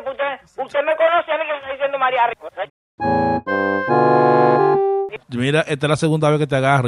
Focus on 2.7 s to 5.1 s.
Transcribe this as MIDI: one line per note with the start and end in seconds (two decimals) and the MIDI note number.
3.01 3.37 40
3.01 3.37 45
3.01 3.37 80
3.47 3.78 43
3.47 3.89 72
3.47 3.89 84
3.89 4.54 47
3.89 4.74 50
3.89 4.74 65
3.89 4.74 80
4.59 5.06 67